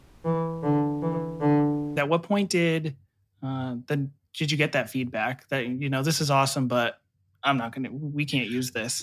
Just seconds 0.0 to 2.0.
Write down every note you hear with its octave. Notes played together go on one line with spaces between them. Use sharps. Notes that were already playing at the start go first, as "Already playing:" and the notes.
E3
D3
E3
D3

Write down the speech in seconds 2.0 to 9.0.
At what point did uh, the did you get that feedback that you know this is awesome, but I'm not going to, we can't use this.